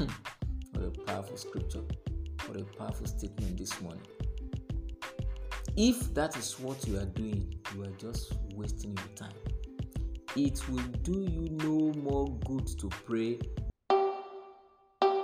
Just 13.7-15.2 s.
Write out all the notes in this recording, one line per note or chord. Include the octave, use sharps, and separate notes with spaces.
G4
G4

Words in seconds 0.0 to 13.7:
what a powerful scripture. What a powerful statement this morning. If that is what you are doing, you are just wasting your time. It will do you no more good to pray